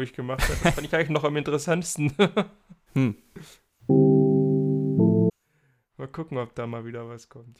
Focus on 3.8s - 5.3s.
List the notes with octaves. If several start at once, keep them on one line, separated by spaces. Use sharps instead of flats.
D3 G3 C4 E4 G4
A2 F3 A3 E4 A4